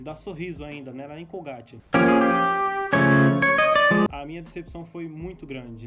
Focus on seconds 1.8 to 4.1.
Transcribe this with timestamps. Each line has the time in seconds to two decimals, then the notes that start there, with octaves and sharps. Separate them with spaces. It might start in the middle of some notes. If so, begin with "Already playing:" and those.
1.94 F3 A#3 C#4 G4
2.08 G#4
2.21 G4
2.93 C#3 F3 A3 C#4 C#5
3.42 C#5
3.58 D#5
3.76 D5
3.91 F3 G#3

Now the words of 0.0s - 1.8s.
Dá sorriso ainda, não era nem colgate.